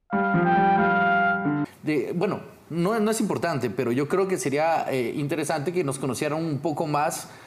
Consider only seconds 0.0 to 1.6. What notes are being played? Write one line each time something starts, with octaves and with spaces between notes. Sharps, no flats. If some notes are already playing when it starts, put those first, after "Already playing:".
G3 F5
F3
G5
G3
G3 F5
D3